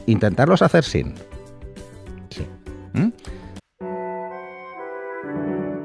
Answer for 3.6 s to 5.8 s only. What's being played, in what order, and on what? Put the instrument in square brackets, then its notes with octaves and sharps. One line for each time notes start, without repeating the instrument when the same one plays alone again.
[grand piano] F#3 [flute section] B4 E5 A5
[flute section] C5 F#5 C6
E4 G4 B4
[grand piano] D3 [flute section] F#4 A4 D5
[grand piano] E3
F#3
E3